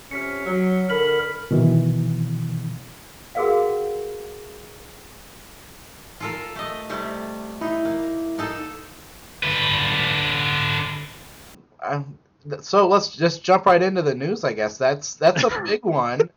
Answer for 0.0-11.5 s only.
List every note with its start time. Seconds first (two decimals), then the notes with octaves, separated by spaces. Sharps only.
0.11 F2 C3 C#4 F6 B6 C#7
0.46 F#3
0.90 D3 A#4 B5 B6 F#7
1.51 B2 D#3 E3
3.35 F#4 G#4 A#4 B4 F5 F#5
6.20 F4 A4 A#4
6.56 A3 D#5
6.89 C3 G3 A3
7.61 D#4 E4
7.85 A#3
8.38 A#3 D#4 A4
9.43 D3 B4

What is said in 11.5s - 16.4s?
I, so let's just jump right into the news. I guess that's that's a big one.